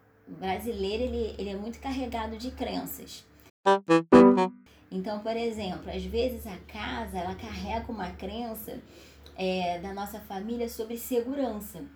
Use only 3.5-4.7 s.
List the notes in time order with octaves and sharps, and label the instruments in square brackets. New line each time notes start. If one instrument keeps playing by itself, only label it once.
[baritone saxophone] G3
E3
[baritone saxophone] E3 [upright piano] G3 B3
[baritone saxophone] F#3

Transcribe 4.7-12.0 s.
Então, por exemplo, às vezes a casa ela carrega uma crença é, da nossa família sobre segurança.